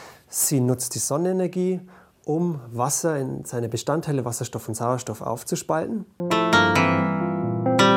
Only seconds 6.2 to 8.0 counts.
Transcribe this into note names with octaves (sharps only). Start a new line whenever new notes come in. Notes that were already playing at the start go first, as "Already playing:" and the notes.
Already playing: F3
A3 E4
G2 A#3
E3 C4
G3
F4
A#2
C4
G3